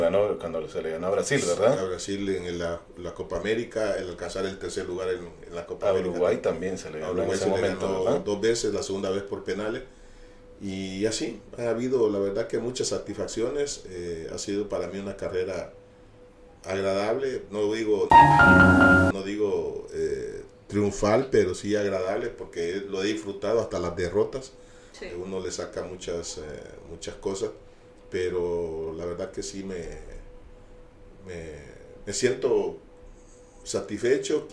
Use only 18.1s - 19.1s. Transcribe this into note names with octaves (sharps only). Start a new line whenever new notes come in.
A#5
D3 G#5
F6
F#2
F6
F#2
F6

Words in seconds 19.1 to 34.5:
no digo eh, triunfal, pero sí agradable porque lo he disfrutado hasta las derrotas. Uno le saca muchas, eh, muchas cosas, pero la verdad que sí me, me, siento satisfecho